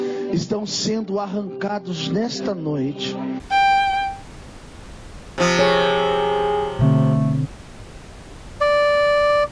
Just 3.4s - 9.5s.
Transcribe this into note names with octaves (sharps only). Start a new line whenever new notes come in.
G5
C3 F3
G#4 C#5
B2 D3 A3 C4
D5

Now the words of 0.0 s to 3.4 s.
estão sendo arrancados nesta noite.